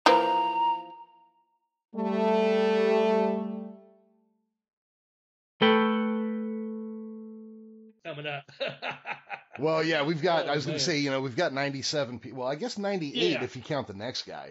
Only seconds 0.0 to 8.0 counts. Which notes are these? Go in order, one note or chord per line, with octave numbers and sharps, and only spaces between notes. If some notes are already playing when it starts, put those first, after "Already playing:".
E3 F3 A#3 A#5
G3 A3
A3 A4 B4 G5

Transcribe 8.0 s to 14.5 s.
coming up. Well, yeah, we've got. Oh, I was going to say, you know, we've got 97 people. Well, I guess 98 Yeah. if you count the next guy